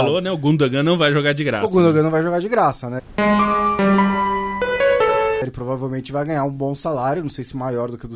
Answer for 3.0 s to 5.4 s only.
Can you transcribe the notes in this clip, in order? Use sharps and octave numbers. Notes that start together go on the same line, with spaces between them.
G#3
D6
G3
B5
B4
C#5
A4